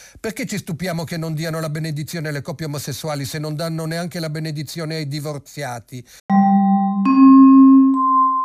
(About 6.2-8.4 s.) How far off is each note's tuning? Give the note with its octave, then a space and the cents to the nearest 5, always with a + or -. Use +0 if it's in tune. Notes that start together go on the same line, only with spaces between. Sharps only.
G3 +5
C4 +40
C6 -5